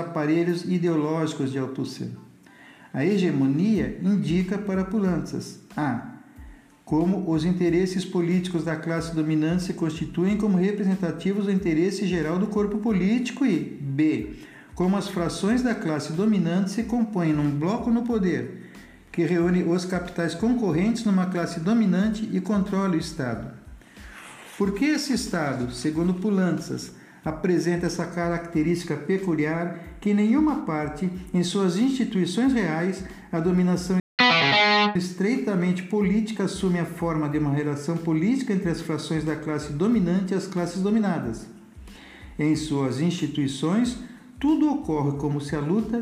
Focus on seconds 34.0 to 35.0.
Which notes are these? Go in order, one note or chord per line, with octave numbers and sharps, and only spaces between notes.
B3
E3
C#3
G#3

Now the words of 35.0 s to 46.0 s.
estreitamente política assume a forma de uma relação política entre as frações da classe dominante e as classes dominadas. Em suas instituições, tudo ocorre como se a luta